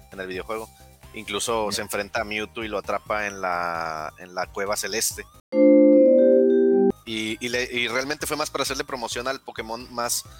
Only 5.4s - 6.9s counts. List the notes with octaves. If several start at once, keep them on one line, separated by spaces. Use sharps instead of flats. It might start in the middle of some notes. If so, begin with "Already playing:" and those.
A3 D4 F4 C5
B3 E4 C5
D5
G4
B3 E4 G4
G4
G3 B3 E4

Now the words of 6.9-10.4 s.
Y, y le- y realmente fue más para hacerle promoción al Pokémon más